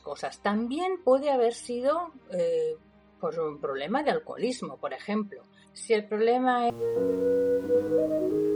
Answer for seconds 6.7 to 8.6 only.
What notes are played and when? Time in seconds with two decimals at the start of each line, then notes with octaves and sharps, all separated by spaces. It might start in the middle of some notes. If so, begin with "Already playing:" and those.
Already playing: A#2
6.80 A#4
6.96 F#2 B4
7.07 A#4
7.18 B4
7.63 G#2
7.74 G#2
7.87 D#3
7.98 D#5
8.09 D#5
8.20 F#4
8.31 D#3 G#4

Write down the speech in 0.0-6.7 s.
cosas. También puede haber sido eh, por un problema de alcoholismo, por ejemplo. Si el problema